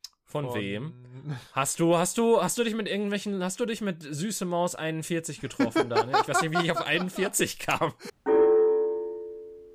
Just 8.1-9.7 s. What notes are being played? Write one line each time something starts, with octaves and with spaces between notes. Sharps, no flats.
C#4 E4 F4 G4 A4 D5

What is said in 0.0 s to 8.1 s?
Von, wem? Hast du, hast du, hast du dich mit irgendwelchen, hast du dich mit Süße Maus 41 getroffen, Daniel? Ich weiß nicht, wie ich auf 41 kam.